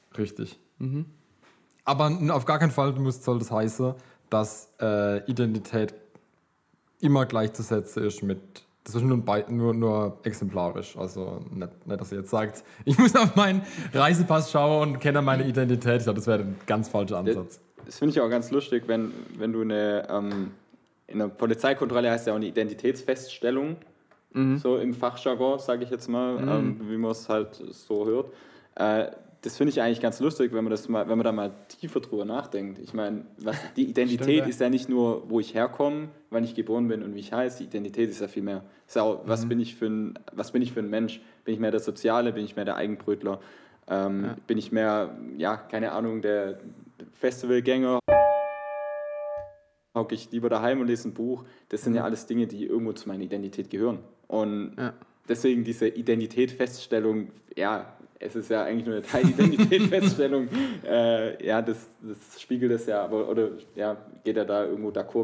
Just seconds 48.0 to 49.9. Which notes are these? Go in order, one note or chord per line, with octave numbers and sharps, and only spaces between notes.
D5 G#5